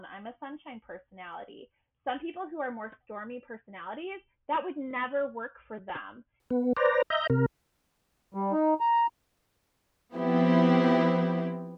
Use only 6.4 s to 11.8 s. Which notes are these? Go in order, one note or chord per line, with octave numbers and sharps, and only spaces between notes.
B3
B4 C5 D5 A#5
D#5 E5 A#5 G6
C3 A#4
G3
D#4
A#5
F3 B3 C4 E4 G4